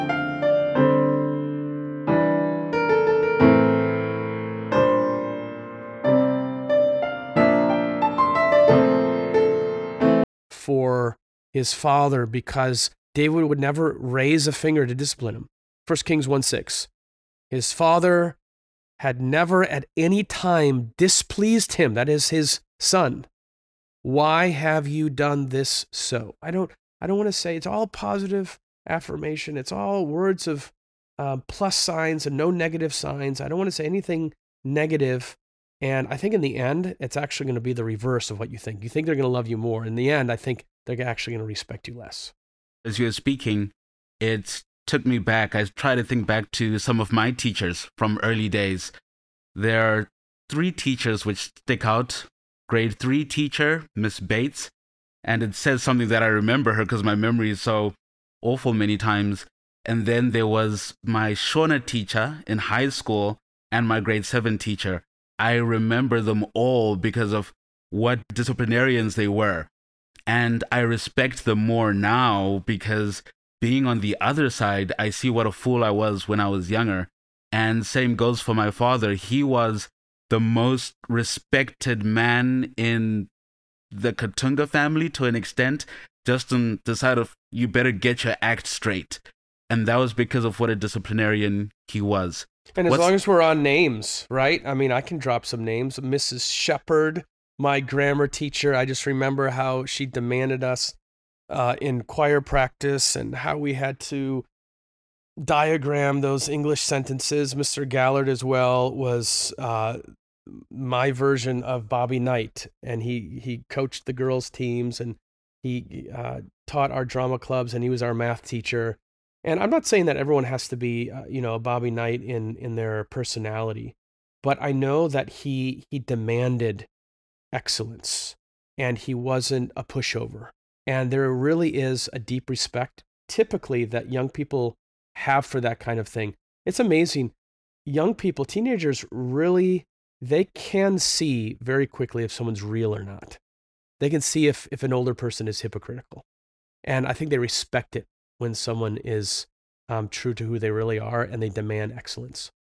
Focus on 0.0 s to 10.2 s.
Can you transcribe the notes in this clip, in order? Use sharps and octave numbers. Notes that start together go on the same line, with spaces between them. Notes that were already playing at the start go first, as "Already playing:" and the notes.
Already playing: D3 F3 A3 C4 G5
F5
D5
D3 G3 C4 C5
E3 G3 D4
A#4
A4
A4
A#4
A2 E3 A3 C4 A#4
A#2 G3 D4 C5
C3 G3 C4 D5
D5
F5
A#2 F3 A#3 D4 E5
G5
A5
C6
E5
D5
A#2 F3 A3 C4 A4
A4
E3 A3 C4